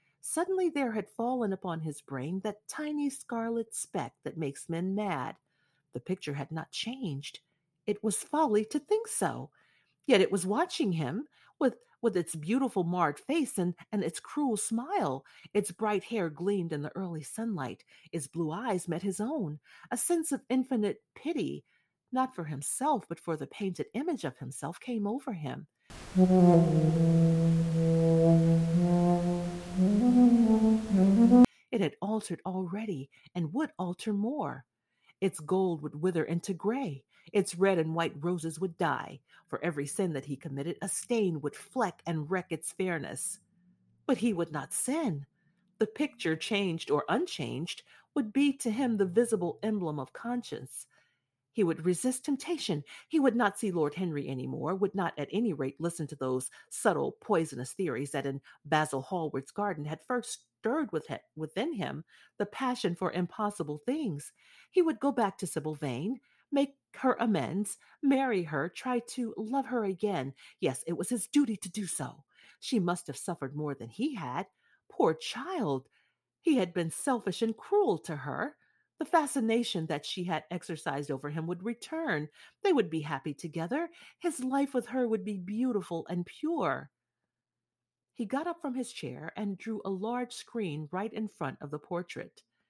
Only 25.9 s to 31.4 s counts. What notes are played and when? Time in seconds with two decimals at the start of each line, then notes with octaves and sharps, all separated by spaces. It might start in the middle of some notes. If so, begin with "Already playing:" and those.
26.15 F#3
26.28 F#3
26.40 F3
26.53 E3
26.66 D#3
26.92 E3
27.70 E3
28.72 F3
29.75 F#3
29.87 G#3
30.01 B3
30.14 B3
30.26 A#3
30.44 A3
30.60 A3
30.91 G3
30.97 F#3
31.04 G3
31.16 A#3
31.29 B3